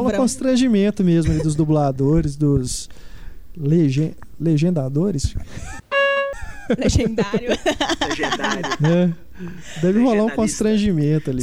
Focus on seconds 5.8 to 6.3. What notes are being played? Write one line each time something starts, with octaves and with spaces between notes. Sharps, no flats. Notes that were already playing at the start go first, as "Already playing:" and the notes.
C#5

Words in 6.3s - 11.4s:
Legendário. Legendário. né? Deve rolar um constrangimento ali.